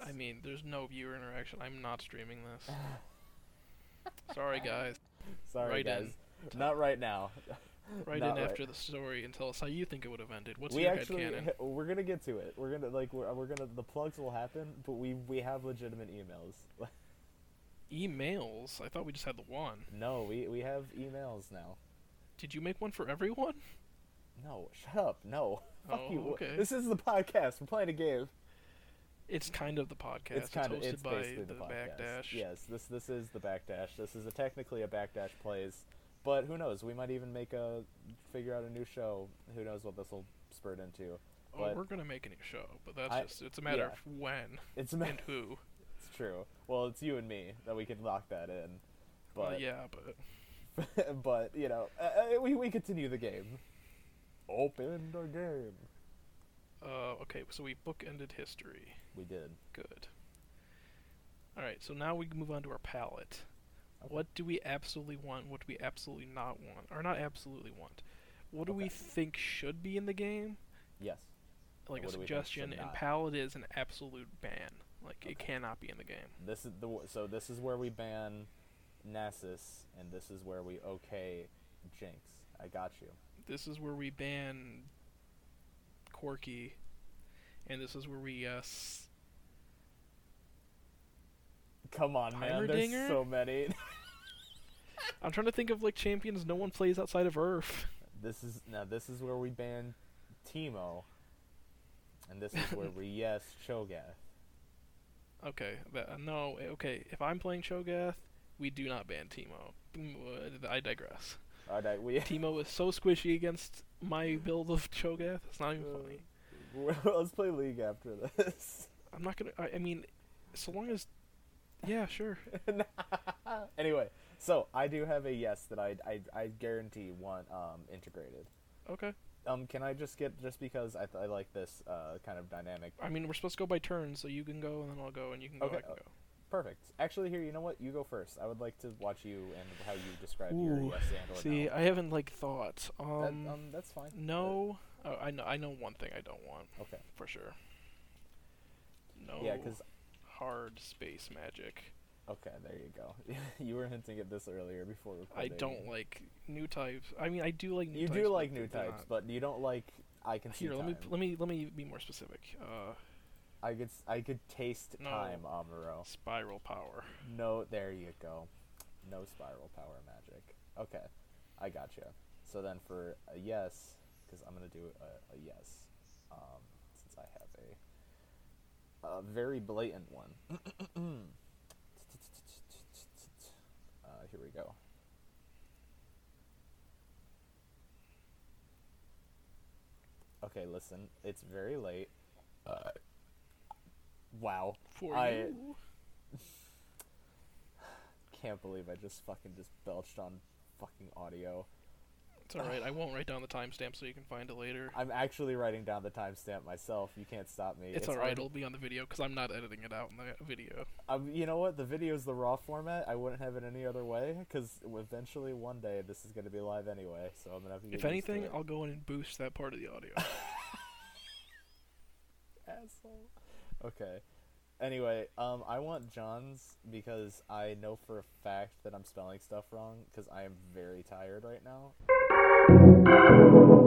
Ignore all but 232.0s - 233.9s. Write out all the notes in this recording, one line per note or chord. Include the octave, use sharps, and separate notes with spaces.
C5
G4 A#4 C#5
F#2 C3 E3 F#3
E4 F4 G4 C5 F#5
B2 D3 E3 G#3 B3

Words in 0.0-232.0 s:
I mean, there's no viewer interaction. I'm not streaming this. Sorry, guys. Sorry, right in. guys. Not right now. Right Not in right. after the story and tell us how you think it would have ended. What's we your actually headcanon? we're gonna get to it. We're gonna like we're, we're gonna the plugs will happen, but we we have legitimate emails. Emails? I thought we just had the one. no, we we have emails now. Did you make one for everyone? No, shut up. No. Fuck Oh, you. okay. This is the podcast. We're playing a game. It's kind of the podcast. it's kind of hosted it's by basically the, the, podcast. Backdash. Yes, this this is the backdash. This is a, technically a backdash plays, but who knows? We might even make a figure out a new show. Who knows what this will spurt into? Oh, But- we're gonna make a new show, but that's I- just it's a matter yeah. of when It's a ma- and who. it's true. Well, it's you and me that we can lock that in. But well, yeah, but but you know, uh, uh, we we continue the game. Open the game. Uh, okay, so we bookended history. We did. Good. Alright, so now we move on to our palette. Okay. What do we absolutely want? What do we absolutely not want? Or not absolutely want? What do we think should be in the game? Yes. Like a we think suggestion, and palette is an absolute ban. Like it cannot be in the game. This is the so this is where we ban Nasus, and this is where we okay Jinx. I got you. This is where we ban Corki, and this is where we uh, s- Come on, man. There's so many. I'm trying to think of like champions no one plays outside of Earth. this is now. This is where we ban Teemo, and this is where we yes Cho'Gath. Okay, that, no, okay. If I'm playing Cho'Gath, we do not ban Teemo. Mm, uh, I digress. All right, we. Teemo is so squishy against my build of Cho'Gath. It's not even funny. Let's play League after this. I'm not gonna. I, I mean, so long as, yeah, sure. anyway, so I do have a yes that I I, I guarantee want um integrated. Okay. Um, can I just get just because I, th- I like this uh kind of dynamic I mean, we're supposed to go by turns, so you can go and then I'll go, and you can go. Okay, I can uh, go. Perfect. Actually, here, you know what? You go first. I would like to watch you and how you describe your Ooh, yes and or See, no. I haven't like thought. That- Um, um, that's fine. no. Oh, I know. I know one thing I don't want okay. for sure. No. Yeah, 'cause hard space magic. Okay, there you go. you were hinting at this earlier before I don't like new types. I mean, I do like new You types. do like new types, not- but you don't like. I can see Here, let me let me let me be more specific. Uh, I could I could taste No. time, Amuro. spiral power. No, there you go. No spiral power magic. Okay, I got gotcha. So then for a yes, because I'm gonna do a, a yes, um, since I have a a very blatant one. here we go. Okay, listen. It's very late. Uh, wow. For I- you. Can't believe I just fucking just belched on fucking audio. It's all right. I won't write down the timestamp so you can find it later. I'm actually writing down the timestamp myself. You can't stop me. It's, all right. It'll be on the video because I'm not editing it out in the video. Um, you know what? The video is the raw format. I wouldn't have it any other way because eventually one day this is gonna be live anyway. So I'm gonna have to. If to anything. I'll go in and boost that part of the audio. asshole. Okay. Anyway, um, I want John's because I know for a fact that I'm spelling stuff wrong because I am very tired right now.